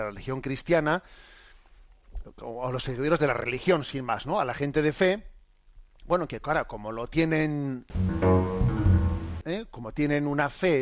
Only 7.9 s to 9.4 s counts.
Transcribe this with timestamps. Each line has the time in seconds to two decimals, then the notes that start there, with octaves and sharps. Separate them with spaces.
7.95 F#2
8.08 E2
8.22 F#2
8.60 B2
8.68 A2
8.76 G#2
8.85 F#2
8.93 E2